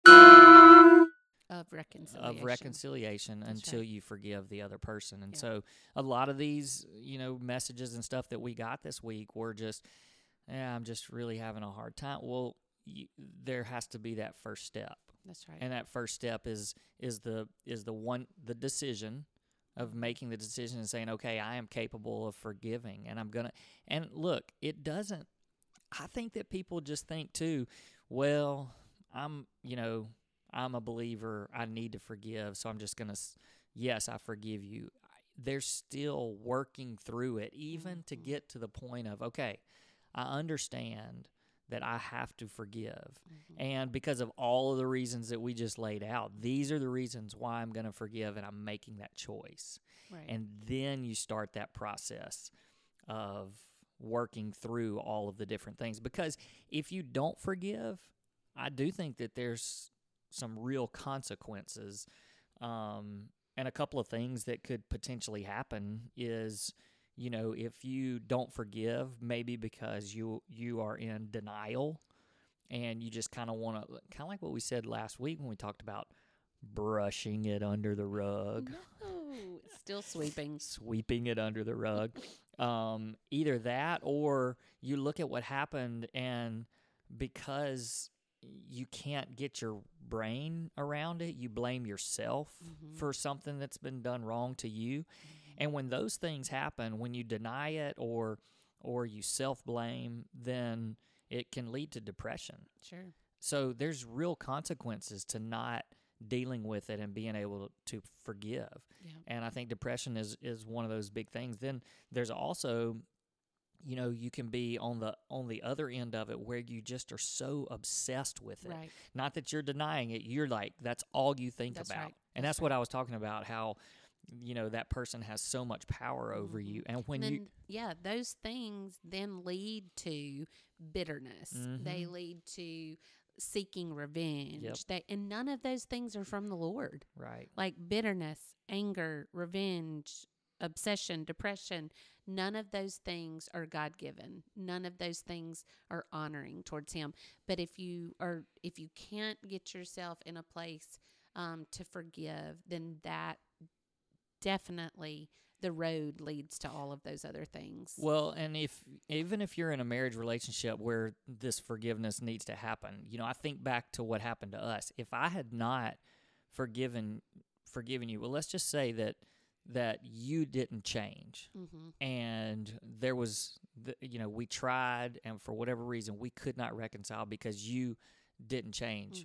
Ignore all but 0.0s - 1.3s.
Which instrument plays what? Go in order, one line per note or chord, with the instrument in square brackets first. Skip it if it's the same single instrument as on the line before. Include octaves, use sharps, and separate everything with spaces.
[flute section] E4 F4 [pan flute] E6 [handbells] F#6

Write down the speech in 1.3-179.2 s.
Of reconciliation. of reconciliation until right. you forgive the other person. And Yeah. so a lot of these, you know, messages and stuff that we got this week were just, yeah, I'm just really having a hard time. Well, you, there has to be that first step. That's right. And that first step is is the is the one the decision of mm-hmm. making the decision and saying, "Okay, I am capable of forgiving and I'm going to And look, it doesn't I think that people just think too, well, I'm, you know, I'm a believer. I need to forgive, so I'm just going to yes, I forgive you. They're still working through it even to mm-hmm. get to the point of, okay, I understand that I have to forgive. Mm-hmm. And because of all of the reasons that we just laid out, these are the reasons why I'm going to forgive and I'm making that choice. right. And then you start that process of working through all of the different things. Because if you don't forgive, I do think that there's some real consequences. Um, and a couple of things that could potentially happen is you know if you don't forgive maybe because you you are in denial and you just kind of want to kind of like what we said last week when we talked about brushing it under the rug no, still sweeping. sweeping it under the rug. Um, either that or you look at what happened and because you can't get your brain around it, you blame yourself mm-hmm. for something that's been done wrong to you. Mm-hmm. And when those things happen, when you deny it or or you self-blame, then it can lead to depression. Sure. So there's real consequences to not dealing with it and being able to forgive. Yeah. And I think depression is is one of those big things. Then there's also you know, you can be on the on the other end of it where you just are so obsessed with it. Right. Not that you're denying it, you're like that's all you think That's about. right. And That's that's what I was talking about how you know that person has so much power over you and when then you yeah those things then lead to bitterness they Mm-hmm. lead to seeking revenge Yep. they, and none of those things are from the lord right. like bitterness anger revenge obsession depression none of those things are god-given. None of those things are honoring towards him. But if you are if you can't get yourself in a place um, to forgive then that definitely the road leads to all of those other things. Well, and if even if you're in a marriage relationship where this forgiveness needs to happen, you know, I think back to what happened to us. If I had not forgiven forgiven you, well, let's just say that that you didn't change, mm-hmm. and there was, the, you know, we tried, and for whatever reason, we could not reconcile because you didn't change.